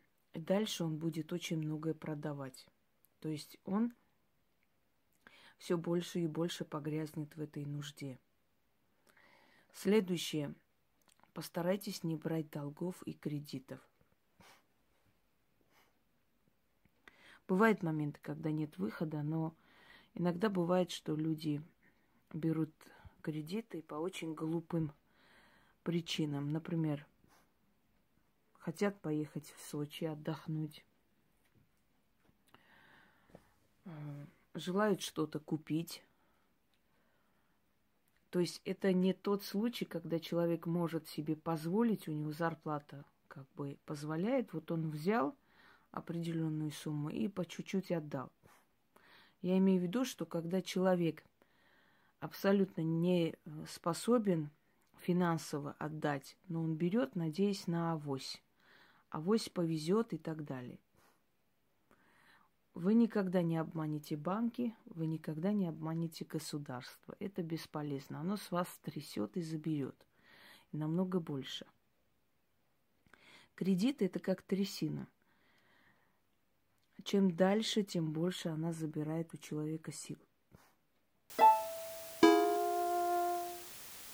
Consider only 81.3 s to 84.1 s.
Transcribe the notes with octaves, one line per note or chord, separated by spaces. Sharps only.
E5 A5
E4 F4 G#4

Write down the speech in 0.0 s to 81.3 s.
дальше он будет очень многое продавать. То есть он все больше и больше погрязнет в этой нужде. Следующее. Постарайтесь не брать долгов и кредитов. Бывают моменты, когда нет выхода, но иногда бывает, что люди берут кредиты по очень глупым причинам. Например, хотят поехать в Сочи отдохнуть, э, желают что-то купить, то есть это не тот случай, когда человек может себе позволить, у него зарплата как бы позволяет, вот он взял определенную сумму и по чуть-чуть отдал. Я имею в виду, что когда человек абсолютно не способен финансово отдать, но он берет, надеясь на авось. Авось повезет и так далее. Вы никогда не обманете банки, вы никогда не обманете государство. Это бесполезно. Оно с вас трясет и заберет. Намного больше. Кредиты это как трясина. Чем дальше, тем больше она забирает у человека сил.